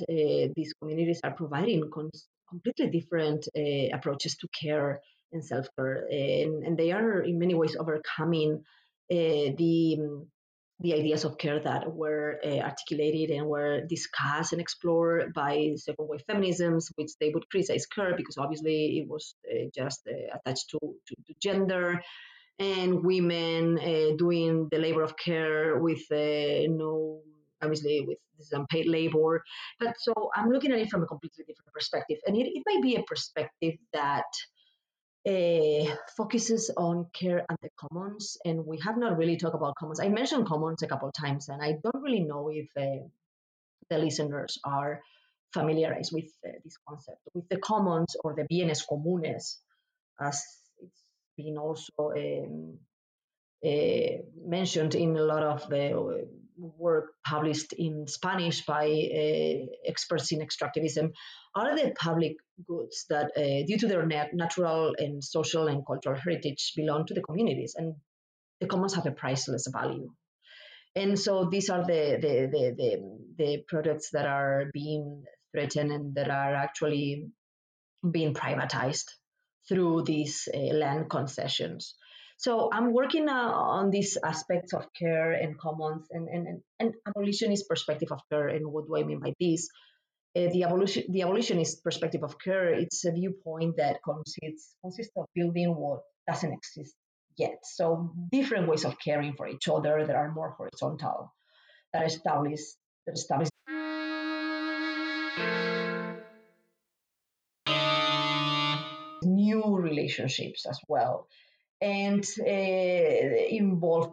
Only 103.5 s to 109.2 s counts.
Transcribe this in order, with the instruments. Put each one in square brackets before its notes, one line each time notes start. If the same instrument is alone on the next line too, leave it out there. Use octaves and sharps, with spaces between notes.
[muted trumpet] C#4 [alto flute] D#4
[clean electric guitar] F3 A3 [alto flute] A#4
[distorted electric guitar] D3 [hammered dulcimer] D#4 D#5